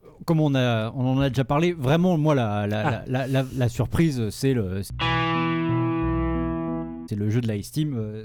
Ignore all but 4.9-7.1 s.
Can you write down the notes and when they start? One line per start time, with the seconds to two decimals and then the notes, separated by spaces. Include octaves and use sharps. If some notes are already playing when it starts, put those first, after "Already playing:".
Already playing: B1
5.01 B2 E3
5.35 B3
5.69 B2
6.02 B1
6.35 B3
6.68 B3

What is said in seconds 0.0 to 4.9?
Comme on, a, on en a déjà parlé, vraiment, moi, la, la, Ah. la, surprise, c'est le,